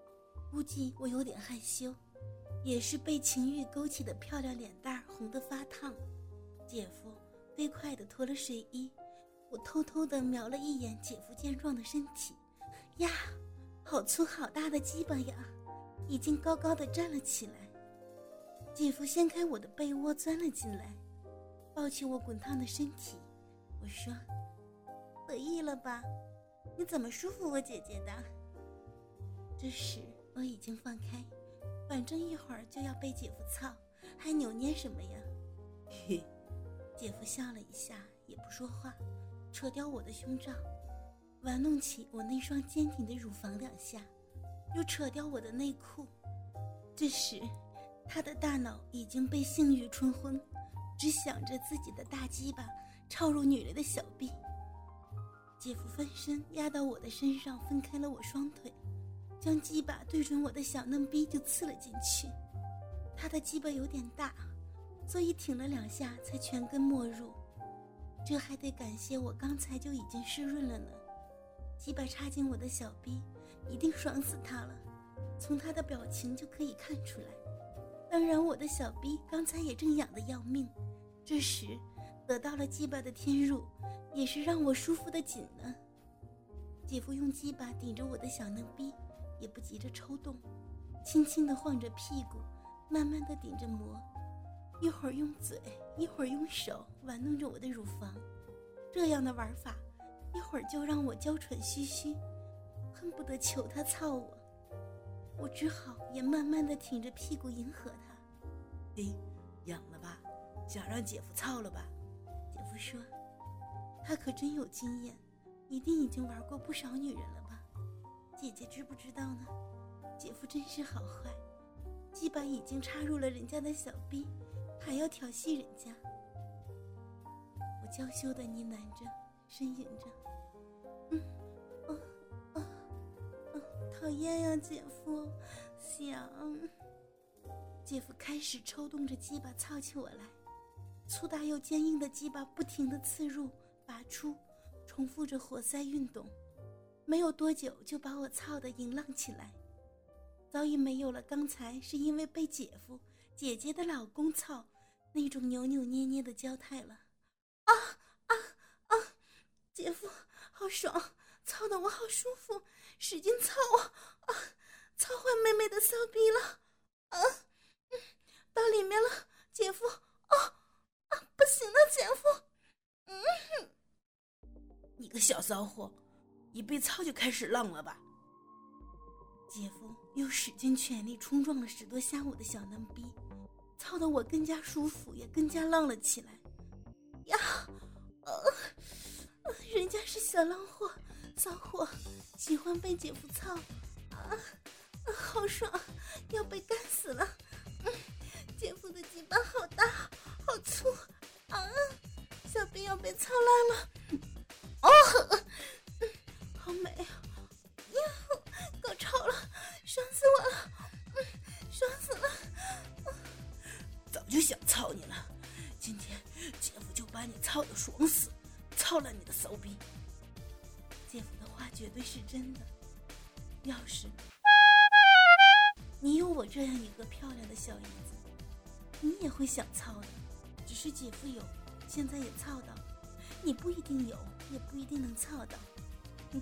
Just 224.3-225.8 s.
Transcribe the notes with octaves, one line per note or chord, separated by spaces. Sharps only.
G#5
G#5
G5
F#5
F5
G5
G#5